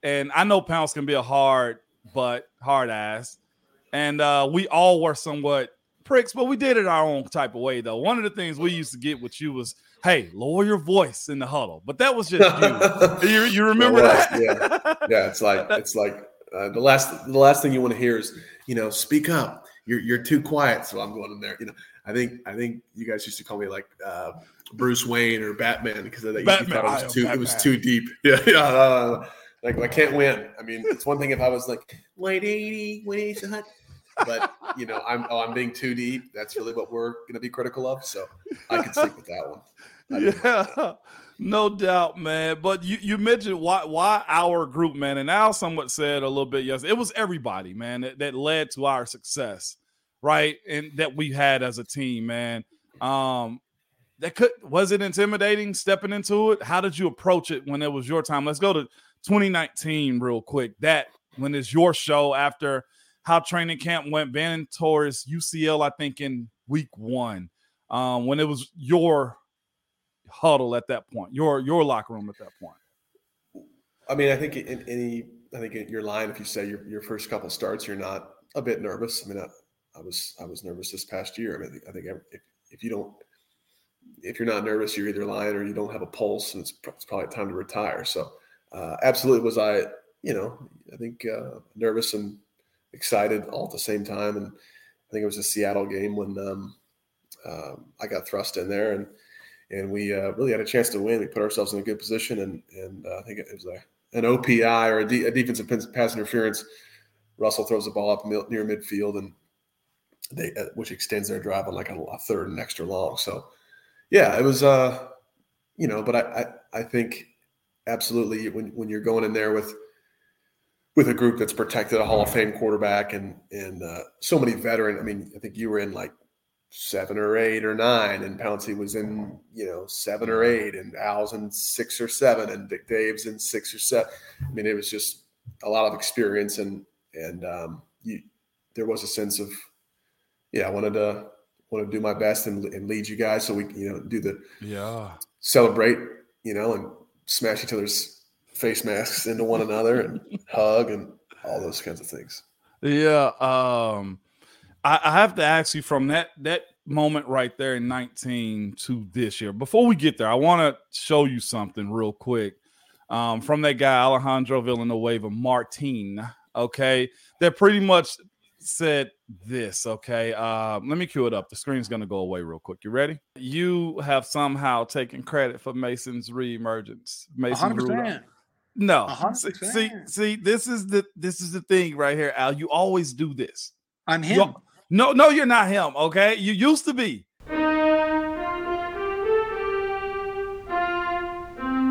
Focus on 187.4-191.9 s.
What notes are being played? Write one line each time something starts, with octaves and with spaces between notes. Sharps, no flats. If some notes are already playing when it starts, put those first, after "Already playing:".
D#4
F4
F4
G4
A4
G4
F4
C4